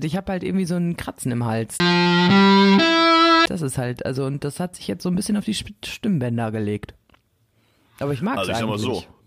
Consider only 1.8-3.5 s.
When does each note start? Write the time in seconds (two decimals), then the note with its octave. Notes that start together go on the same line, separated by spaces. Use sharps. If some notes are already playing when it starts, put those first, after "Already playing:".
Already playing: F3
2.30 G3
2.79 E4